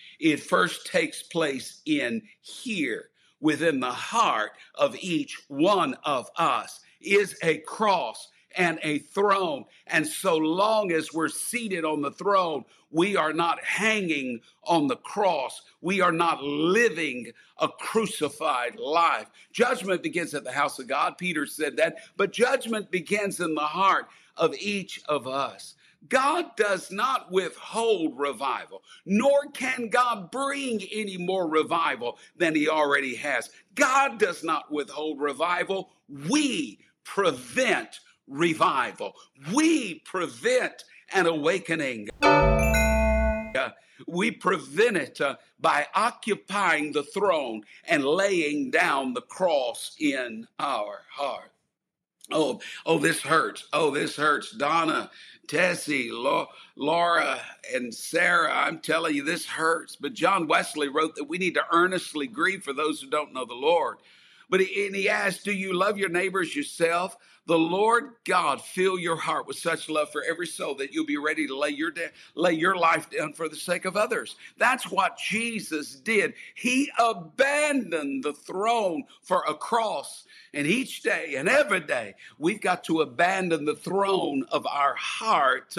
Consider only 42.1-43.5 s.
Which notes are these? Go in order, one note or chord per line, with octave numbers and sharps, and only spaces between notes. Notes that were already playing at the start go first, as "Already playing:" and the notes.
D3 D4 B4 C#5
G#1 A3
B1 D7 E7
F#6 C7 D#7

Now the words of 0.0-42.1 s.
It first takes place in here within the heart of each one of us is a cross and a throne. And so long as we're seated on the throne, we are not hanging on the cross. We are not living a crucified life. Judgment begins at the house of God. Peter said that, but judgment begins in the heart of each of us. God does not withhold revival, nor can God bring any more revival than he already has. God does not withhold revival. We prevent revival. We prevent an awakening.